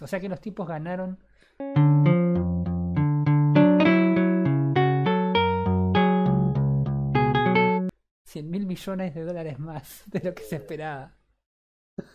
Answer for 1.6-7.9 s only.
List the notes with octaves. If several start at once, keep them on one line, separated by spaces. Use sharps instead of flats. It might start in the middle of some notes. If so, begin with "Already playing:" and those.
Already playing: C#4
D3
F3
F2
F2
D3
D3
F#3 D4
D#4
F#3 E4
F#3
C#3
C#3 F#4
F#3 A4
F#2 A#4
F#2
F#3 G#4
C#2
C#2
C#2
B2 G#4
G#4
F#3
A4